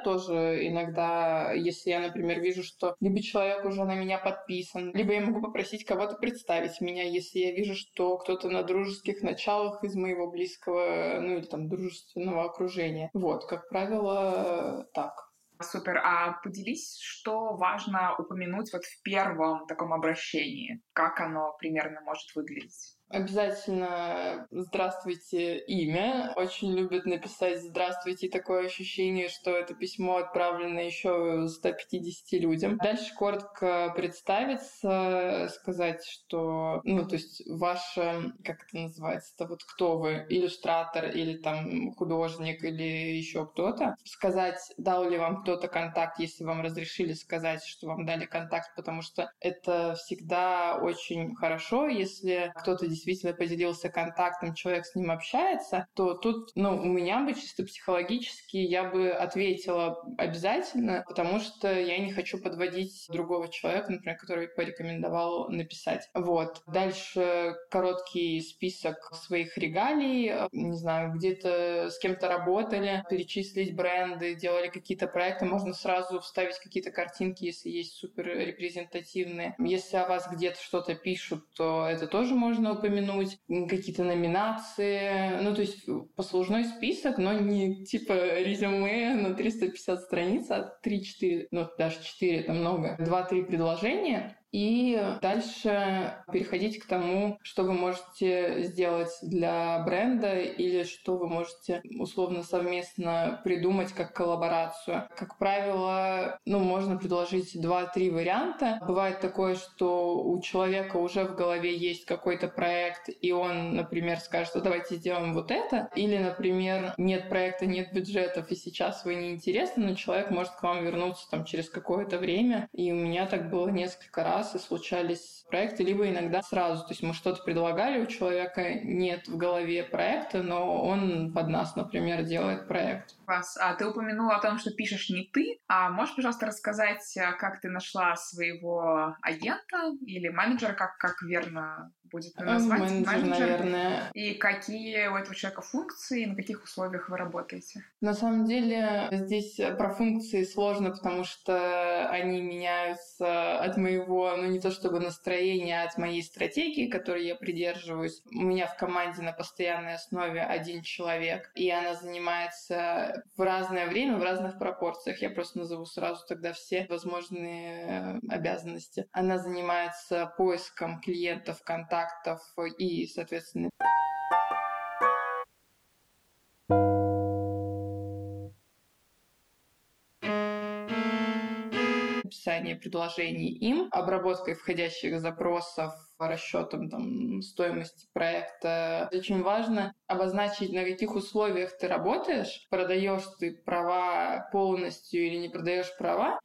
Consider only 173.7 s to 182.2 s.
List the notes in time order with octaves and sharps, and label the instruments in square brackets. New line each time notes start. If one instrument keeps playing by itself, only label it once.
[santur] G5 A#5
D5 F5 A5
D5
B4 C#5 D#5
[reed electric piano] G2 D#4 B4 F5
[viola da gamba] G#3
A3 A#3 A4
A#3 B3 G#4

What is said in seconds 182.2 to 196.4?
написанием предложений им, обработкой входящих запросов, расчетом там, стоимости проекта. Очень важно обозначить, на каких условиях ты работаешь, продаешь ты права полностью или не продаешь права.